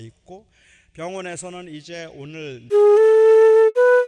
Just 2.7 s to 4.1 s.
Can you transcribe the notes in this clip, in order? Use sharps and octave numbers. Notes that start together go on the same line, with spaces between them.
G#4
A4
B4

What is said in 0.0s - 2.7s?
있고 병원에서는 이제 오늘